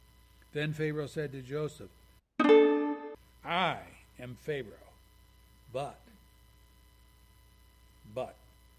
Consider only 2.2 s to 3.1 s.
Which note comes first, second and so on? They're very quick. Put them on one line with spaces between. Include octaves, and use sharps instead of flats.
D#4 D4 A4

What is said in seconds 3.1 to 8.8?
I am Pharaoh, but, but,